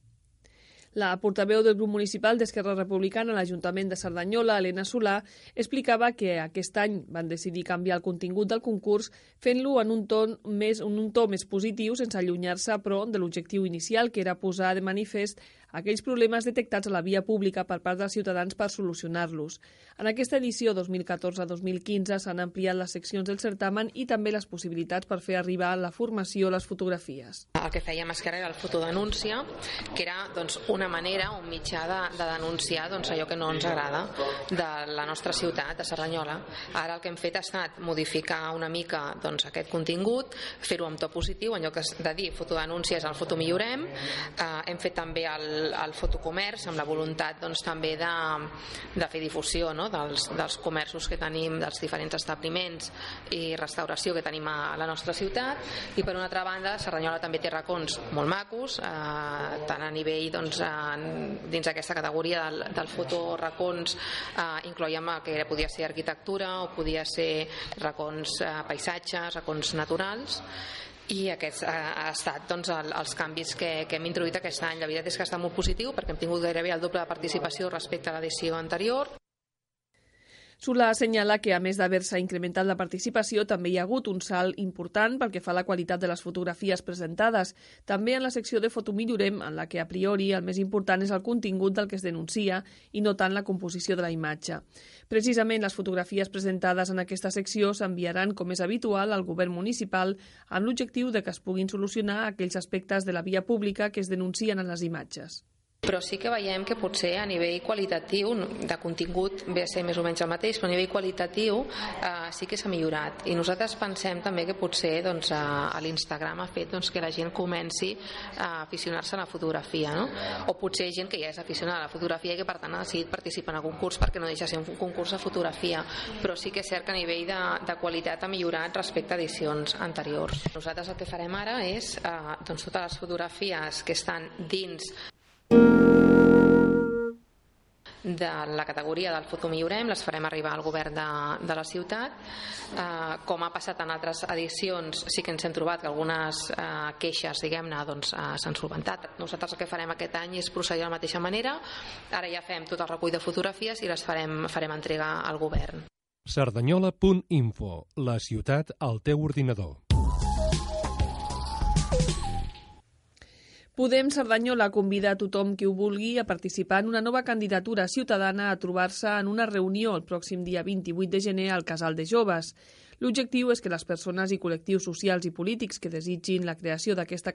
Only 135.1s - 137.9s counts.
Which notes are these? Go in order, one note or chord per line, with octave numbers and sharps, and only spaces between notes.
F1 A#3 A#4